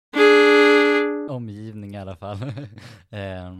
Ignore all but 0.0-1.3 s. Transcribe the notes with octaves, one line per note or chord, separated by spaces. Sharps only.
D4 G#4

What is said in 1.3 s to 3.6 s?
omgivning i alla fall. eh,